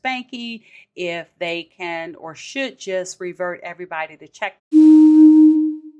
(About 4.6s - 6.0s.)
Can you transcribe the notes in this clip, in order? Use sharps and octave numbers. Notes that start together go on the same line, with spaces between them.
D#4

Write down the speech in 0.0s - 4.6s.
banking, if they can or should just revert everybody to check